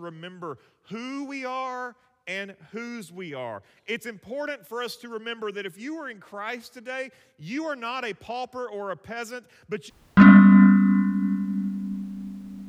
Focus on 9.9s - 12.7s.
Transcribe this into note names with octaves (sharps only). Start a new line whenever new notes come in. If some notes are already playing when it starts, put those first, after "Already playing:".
G3 G#3 B3 C#4